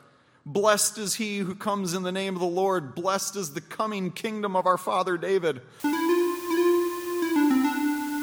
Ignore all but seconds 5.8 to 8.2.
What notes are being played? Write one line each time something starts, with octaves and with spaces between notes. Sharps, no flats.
D4
E4
F4
E4
F4
E4
D4
C4
D4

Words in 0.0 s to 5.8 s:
Blessed is he who comes in the name of the Lord. Blessed is the coming kingdom of our father David.